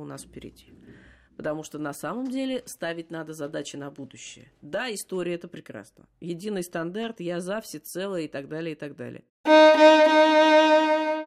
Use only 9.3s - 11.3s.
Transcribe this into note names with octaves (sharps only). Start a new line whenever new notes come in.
D#4
D#4
D#4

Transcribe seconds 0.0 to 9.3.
нас впереди. Потому что на самом деле ставить надо задачи на будущее. Да, история это прекрасно. Единый стандарт, я за всецело и так далее, и так далее.